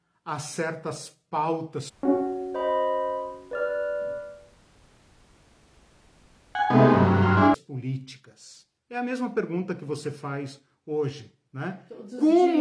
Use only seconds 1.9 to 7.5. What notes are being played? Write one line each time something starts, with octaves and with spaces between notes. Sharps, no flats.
C#4 F#4
C5 D#5 B5
B4 D5 F6
F#5 G#5
C3 G#3 A3 B3 D#4
G2 F#3
C6 F6
D4 E4 G#4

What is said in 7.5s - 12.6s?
políticas. É a mesma pergunta que você faz hoje, né? Todos os Como